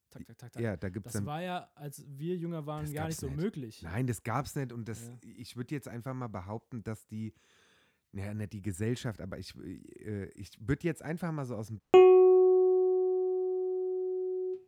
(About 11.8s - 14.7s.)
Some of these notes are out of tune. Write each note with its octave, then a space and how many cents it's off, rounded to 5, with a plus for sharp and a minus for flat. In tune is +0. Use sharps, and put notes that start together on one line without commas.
F#4 +0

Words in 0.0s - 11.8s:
Tak, tak, tak, tak. ja, da gibt es das dann war ja, als wir jünger waren, gar nicht so nicht. möglich. Nein, das gab's nicht und das, Ja. ich würde jetzt einfach mal behaupten, dass die, ja, nicht die Gesellschaft, aber ich, äh, ich würde jetzt einfach mal so aus dem